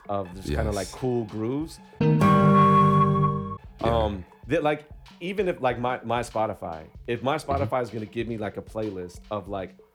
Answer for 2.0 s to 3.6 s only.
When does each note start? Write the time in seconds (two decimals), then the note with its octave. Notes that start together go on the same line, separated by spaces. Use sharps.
2.01 D#3 A3 B3 A#4
2.21 G1 G3 C#6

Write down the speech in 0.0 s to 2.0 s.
of just kind of like cool grooves.